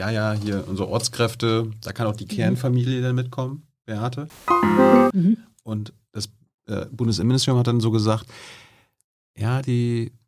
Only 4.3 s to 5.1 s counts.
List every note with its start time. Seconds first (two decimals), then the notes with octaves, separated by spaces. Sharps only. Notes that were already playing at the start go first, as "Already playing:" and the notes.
4.48 F4 B5 C6 D#6
4.63 G#2 F3
4.78 C4 G4 C5
4.93 B3 C#7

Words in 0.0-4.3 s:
ja, ja, hier unsere Ortskräfte, da kann auch die mhm. Kernfamilie dann mitkommen, Beate.